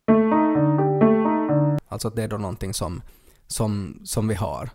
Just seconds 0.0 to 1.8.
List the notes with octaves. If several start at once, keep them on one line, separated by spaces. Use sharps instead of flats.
A3
D#4
D3
G4
A3
D#4
D3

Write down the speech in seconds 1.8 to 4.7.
Alltså att det är då någonting som som, som vi har.